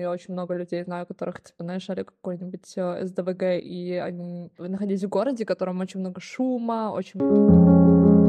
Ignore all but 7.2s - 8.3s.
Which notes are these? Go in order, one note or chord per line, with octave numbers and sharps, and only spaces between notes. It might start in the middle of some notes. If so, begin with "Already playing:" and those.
Already playing: C#3 C#4
G#3
F2
C#4
C#3
G#3